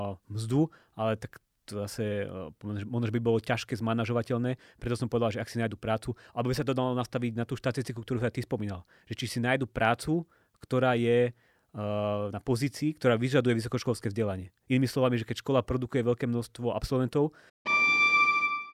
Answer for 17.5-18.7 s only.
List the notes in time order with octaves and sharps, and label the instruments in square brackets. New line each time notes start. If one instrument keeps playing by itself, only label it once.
[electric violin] D6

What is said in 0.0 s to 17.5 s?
mzdu, ale tak to zase uh, možno, by bolo ťažké zmanažovateľné, preto som povedal, že ak si nájdu prácu, alebo by sa to dalo nastaviť na tú štatistiku, ktorú sa ty spomínal, že či si nájdu prácu, ktorá je na pozícii, ktorá vyžaduje vysokoškolské vzdelanie. Inými slovami, že keď škola produkuje veľké množstvo absolventov,